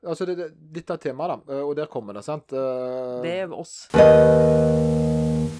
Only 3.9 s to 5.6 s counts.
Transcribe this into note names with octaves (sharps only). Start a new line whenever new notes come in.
D#2 B4 D#5